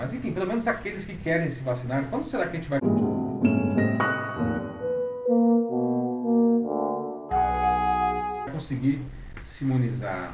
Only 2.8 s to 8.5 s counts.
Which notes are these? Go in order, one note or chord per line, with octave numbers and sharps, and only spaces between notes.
G2 A#2 E3 G3 G#3
D2 C3
G1 A2 G#3 A3 C#4 E7
A2 C3 G3 C4 D#5 A#6
C#6 D#6 F#6 A#6
F1 D#2
B4
A#3
B2
A#3
D2
B1 G#4 F#5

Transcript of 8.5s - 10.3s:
conseguir se imunizar?